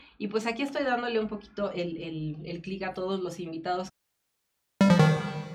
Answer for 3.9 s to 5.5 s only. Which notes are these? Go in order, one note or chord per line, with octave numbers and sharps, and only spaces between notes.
G3
F3
D#3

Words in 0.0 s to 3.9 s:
Y pues aquí estoy dándole un poquito el, el, el clic a todos los invitados